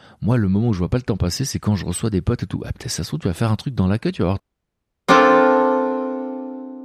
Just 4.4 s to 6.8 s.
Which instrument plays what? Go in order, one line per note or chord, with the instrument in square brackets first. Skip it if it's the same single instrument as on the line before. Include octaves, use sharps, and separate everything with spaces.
[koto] C4 D4 F4 A4 A#4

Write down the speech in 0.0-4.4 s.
Moi le moment où je vois pas le temps passer, c'est quand je reçois des potes et tout. Ah peut-être ça se trouve tu vas faire un truc dans l'accueil, tu vas avoir